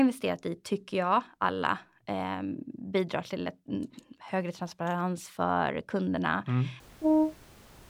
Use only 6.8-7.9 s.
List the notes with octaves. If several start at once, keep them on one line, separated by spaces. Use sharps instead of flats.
D#4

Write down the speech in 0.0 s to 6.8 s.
investerat i tycker jag alla ehm, bidrar till ett, mm, högre transparens för kunderna, Mm.